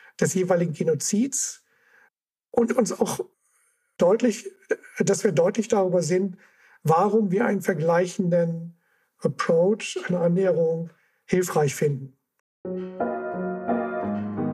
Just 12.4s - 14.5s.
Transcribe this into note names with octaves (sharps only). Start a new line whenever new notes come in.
F#3
A#3 F4 B4 D#5
F#3
A#3 F4 B4 D#5
G#2
D#3 G#3 B3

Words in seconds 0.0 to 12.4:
des jeweiligen Genozids und uns auch deutlich, dass wir deutlich darüber sind, warum wir einen vergleichenden Approach, eine Annäherung hilfreich finden.